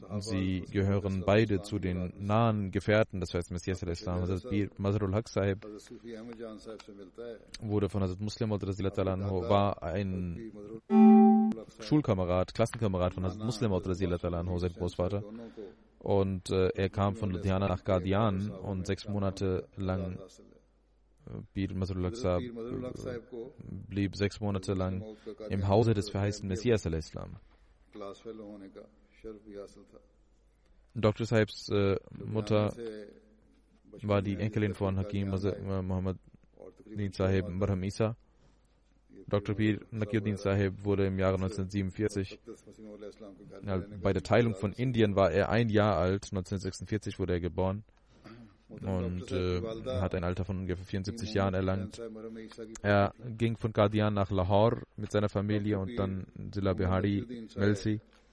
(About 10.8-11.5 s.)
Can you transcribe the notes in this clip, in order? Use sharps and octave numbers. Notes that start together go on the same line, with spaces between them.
A3 G4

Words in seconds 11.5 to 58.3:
Schulkamerad, Klassenkamerad von Hazrat Muslim sein Großvater. Und äh, er kam von Ludhiana nach Guardian und sechs Monate lang Bir blieb sechs Monate lang im Hause des verheißten Messias Islam. Dr. Sahibs äh, Mutter war die Enkelin von Hakim Muhammad Din Sahib Barham Isa. Dr. Pir Nakiuddin Sahib wurde im Jahre 1947, bei der Teilung von Indien war er ein Jahr alt, 1946 wurde er geboren und äh, hat ein Alter von ungefähr 74 Jahren erlangt. Er ging von Qadian nach Lahore mit seiner Familie und dann Zilla Bihari, Melsi.